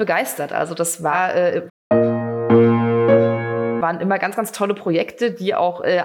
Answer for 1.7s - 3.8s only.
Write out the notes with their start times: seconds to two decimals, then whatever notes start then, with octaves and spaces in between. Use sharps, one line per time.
1.91 A#2 D#5
2.50 A#2
3.08 A#2 C#5